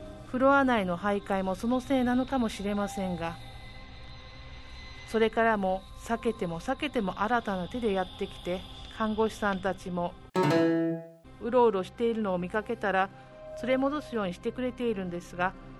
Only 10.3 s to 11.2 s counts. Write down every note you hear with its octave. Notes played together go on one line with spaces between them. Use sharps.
F#3
D3
E3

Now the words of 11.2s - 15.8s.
うろうろしているのを見かけたら連れ戻すようにしてくれているんですが